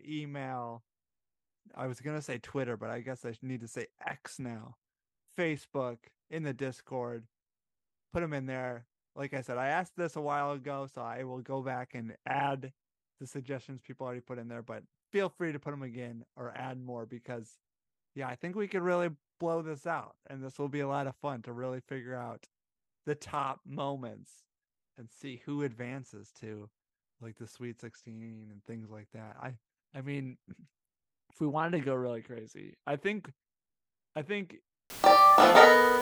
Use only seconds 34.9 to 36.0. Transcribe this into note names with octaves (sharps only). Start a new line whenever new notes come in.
G4 D5
F3 A3 B3
B3 A4 A#4 D#5 B5